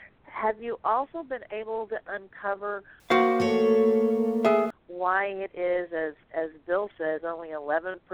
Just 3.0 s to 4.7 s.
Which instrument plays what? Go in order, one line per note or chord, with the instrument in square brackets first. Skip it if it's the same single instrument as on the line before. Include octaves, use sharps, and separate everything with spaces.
[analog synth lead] A#3 [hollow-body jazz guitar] F#4 C5 F5 [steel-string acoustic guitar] D5
[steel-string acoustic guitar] A3 A4 C#5
[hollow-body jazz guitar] G#4 E5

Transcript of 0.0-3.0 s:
have you also been able to uncover